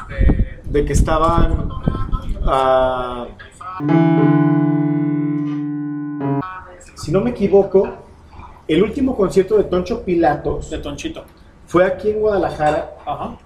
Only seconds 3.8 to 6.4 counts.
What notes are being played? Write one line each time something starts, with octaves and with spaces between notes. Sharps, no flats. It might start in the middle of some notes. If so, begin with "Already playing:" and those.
Already playing: D3
E3
D3
C#3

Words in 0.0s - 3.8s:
de que estaban, ah,